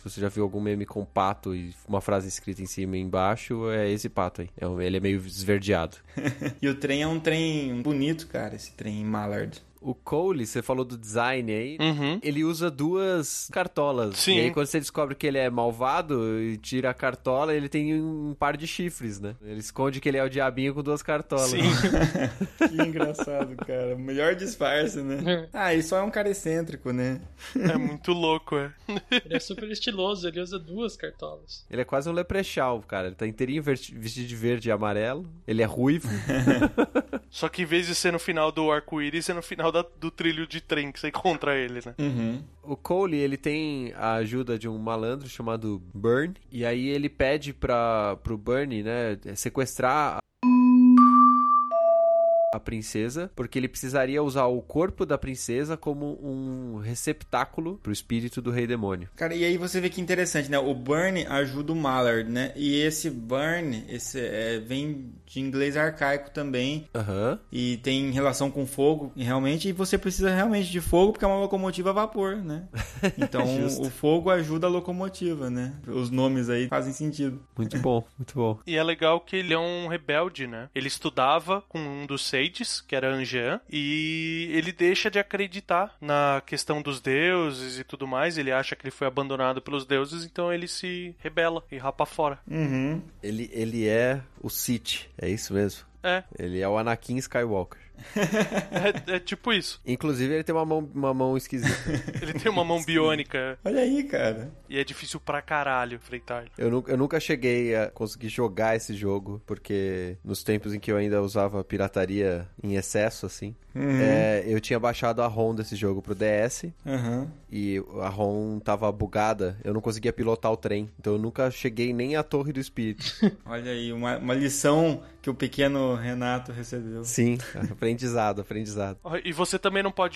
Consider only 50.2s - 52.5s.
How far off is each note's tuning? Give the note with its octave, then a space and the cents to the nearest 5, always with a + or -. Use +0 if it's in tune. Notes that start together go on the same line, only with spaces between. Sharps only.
B3 +15
D6 -5
E5 +25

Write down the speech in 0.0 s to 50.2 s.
você já viu algum meme com pato e uma frase escrita em cima e embaixo, é esse pato aí. É ele é meio esverdeado. e o trem é um trem bonito, cara, esse trem Mallard. O Cole, você falou do design aí, uhum. ele usa duas cartolas. Sim. E aí quando você descobre que ele é malvado e tira a cartola, ele tem um par de chifres, né? Ele esconde que ele é o diabinho com duas cartolas. Sim. que engraçado, cara. Melhor disfarce, né? Ah, ele só é um cara excêntrico, né? É muito louco, é. Ele é super estiloso, ele usa duas cartolas. Ele é quase um leprechaun, cara. Ele tá inteirinho vestido de verde e amarelo. Ele é ruivo. Só que em vez de ser no final do arco-íris, é no final da- do trilho de trem que você encontra ele, né? Uhum. O Cole, ele tem a ajuda de um malandro chamado Burn, e aí ele pede para pro Burn, né, sequestrar